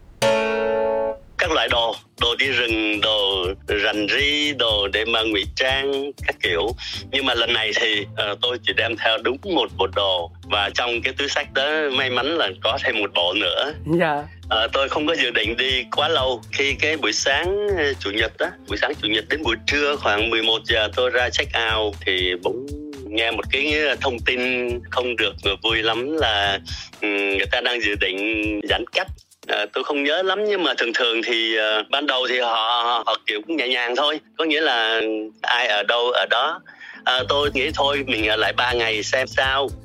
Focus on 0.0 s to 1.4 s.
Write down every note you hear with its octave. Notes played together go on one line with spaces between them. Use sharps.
A3 C#4 A#4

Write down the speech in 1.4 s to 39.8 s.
các loại đồ đồ đi rừng đồ rành ri đồ để mà ngụy trang các kiểu. Nhưng mà lần này thì uh, tôi chỉ đem theo đúng một bộ đồ và trong cái túi sách đó may mắn là có thêm một bộ nữa. Dạ. Yeah. À, tôi không có dự định đi quá lâu. Khi cái buổi sáng ờ, chủ nhật đó buổi sáng chủ nhật đến buổi trưa khoảng 11 giờ tôi ra check out thì bỗng nghe một cái thông tin không được vui lắm là người ta đang dự định giãn cách À, tôi không nhớ lắm nhưng mà thường thường thì uh, ban đầu thì họ họ kiểu cũng nhẹ nhàng thôi. Có nghĩa là ai ở đâu ở đó. À, tôi nghĩ thôi mình ở lại ba ngày xem sao